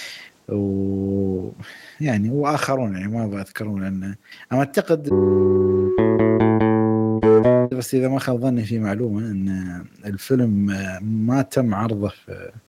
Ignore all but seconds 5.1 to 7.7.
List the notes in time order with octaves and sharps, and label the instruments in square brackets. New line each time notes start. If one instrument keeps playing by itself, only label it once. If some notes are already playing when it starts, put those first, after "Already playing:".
Already playing: [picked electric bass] G2 [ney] F#4
[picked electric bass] A2
A2
A2
A2
[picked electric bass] A2 [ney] A4
[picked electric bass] B2 [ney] D#5